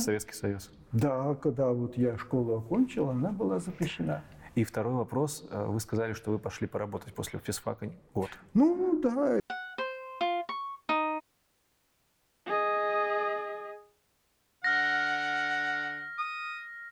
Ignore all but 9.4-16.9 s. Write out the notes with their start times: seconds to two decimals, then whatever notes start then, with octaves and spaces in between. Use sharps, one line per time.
9.50 F#5
9.78 C5
10.21 F4
10.49 C#6
10.89 D#4
12.47 G#4 D#5
14.64 D3 F#5 F6 A#6
16.18 D#6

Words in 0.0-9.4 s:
Советский Союз. Да, когда вот я школу окончил, она была запрещена. И второй вопрос. Э, вы сказали, что вы пошли поработать после физфака год. Ну, да.